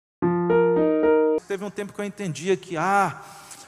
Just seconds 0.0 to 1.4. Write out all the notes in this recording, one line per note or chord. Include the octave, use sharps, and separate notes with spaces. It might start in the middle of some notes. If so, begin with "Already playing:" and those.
F3
A#4
D#4
A#4